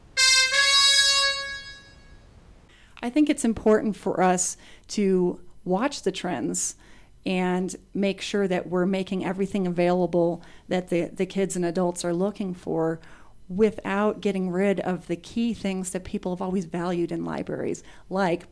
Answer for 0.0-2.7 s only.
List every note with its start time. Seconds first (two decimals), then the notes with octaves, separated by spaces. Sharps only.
0.18 C5
0.54 C#5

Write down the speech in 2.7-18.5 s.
I think it's important for us to watch the trends and make sure that we're making everything available that the, the kids and adults are looking for without getting rid of the key things that people have always valued in libraries, like